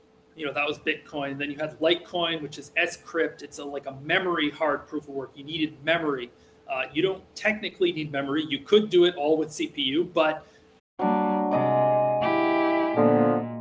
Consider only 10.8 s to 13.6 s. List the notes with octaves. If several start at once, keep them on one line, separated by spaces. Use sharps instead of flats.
F#3 G3 A#3 D4
C3 G#3 D#5 D6
E4 G4
A#2 D3 F3 B3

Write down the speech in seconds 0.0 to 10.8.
you know that was Bitcoin. Then you had Litecoin, which is Scrypt. It's a, like a memory hard proof of work. You needed memory. Uh, you don't technically need memory. You could do it all with CPU, but